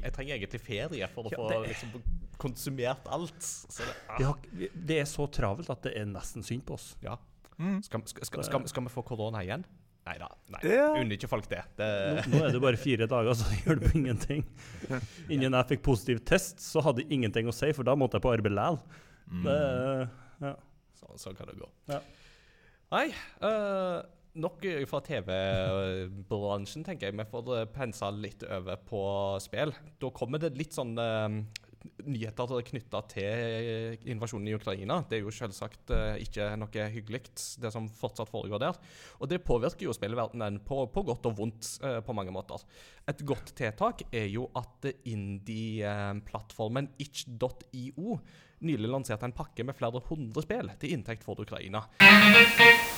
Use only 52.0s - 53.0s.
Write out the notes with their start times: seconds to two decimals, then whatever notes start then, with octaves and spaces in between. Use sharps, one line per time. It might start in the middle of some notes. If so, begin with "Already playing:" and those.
52.01 G3
52.08 G#3
52.21 G#3
52.34 A#3
52.59 A#3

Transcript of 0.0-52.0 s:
Jeg trenger egentlig ferie for å Ja, få liksom, konsumert alt. Så det, ah, det, har, det er så travelt at det er nesten synd på oss. ja. Mm. skal, skal, skal, skal, skal vi få korona igjen? Nei da. Ja. Unner ikke folk det. det Nå, nå er det bare fire dager, så det hjelper ingenting. Innen jeg fikk positiv test, så hadde jeg ingenting å si, for da måtte jeg på arbeid likevel. Mm. Ja. så, så kan det gå. Ja. Nei, eh, nok fra TV-bransjen, tenker jeg. Vi får pensa litt over på spill. Da kommer det litt sånn eh, nyheter knytta til invasjonen i Ukraina. Det er jo selvsagt eh, ikke noe hyggelig, det som fortsatt foregår der. Og det påvirker jo spillverdenen på, på godt og vondt eh, på mange måter. Et godt tiltak er jo at indie-plattformen itch.io nylig lanserte en pakke med flere hundre spill til inntekt for Ukraina.